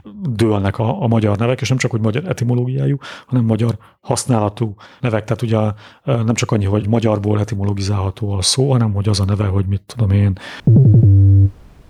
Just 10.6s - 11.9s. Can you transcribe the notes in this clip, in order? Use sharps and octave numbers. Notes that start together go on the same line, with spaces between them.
A2
C3
G#2
A2
G2